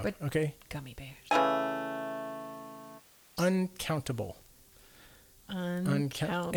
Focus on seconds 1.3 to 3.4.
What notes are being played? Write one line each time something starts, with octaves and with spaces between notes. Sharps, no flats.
C#3 E3 A3 G#5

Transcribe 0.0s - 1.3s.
But- okay? Gummy bears.